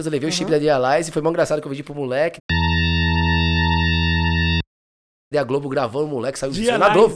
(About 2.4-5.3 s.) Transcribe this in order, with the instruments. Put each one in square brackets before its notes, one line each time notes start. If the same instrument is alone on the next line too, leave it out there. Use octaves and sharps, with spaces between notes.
[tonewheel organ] E2 A5 A#5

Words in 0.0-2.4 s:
Eu levei o chip da Idealize. Foi mó engraçado que eu vendi pro moleque.